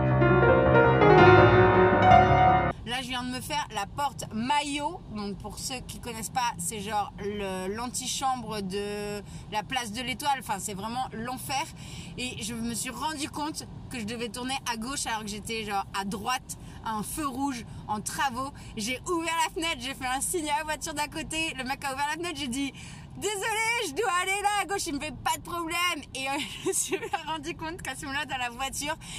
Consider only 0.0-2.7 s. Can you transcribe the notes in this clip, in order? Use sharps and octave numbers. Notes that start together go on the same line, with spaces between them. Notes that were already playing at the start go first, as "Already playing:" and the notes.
Already playing: C2
C2
F4
F#3
A#4
C2 C5
C2
A#4
C2
D#3 G#4
F#4
G#2 F4
F#4
A#1
F#3
F#3
G#2
F#5
C#2 F5
C#2
F#5
F3